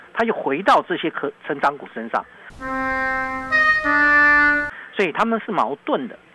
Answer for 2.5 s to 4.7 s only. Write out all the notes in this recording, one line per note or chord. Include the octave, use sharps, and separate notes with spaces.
C4
D#5
D4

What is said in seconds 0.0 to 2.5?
它又回到这些可成长股身上，